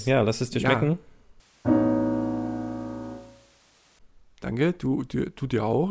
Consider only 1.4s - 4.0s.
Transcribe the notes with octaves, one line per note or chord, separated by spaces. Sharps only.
A1 B3 C#4 D#4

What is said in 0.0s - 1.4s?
Ja, lass es dir schmecken. Ja.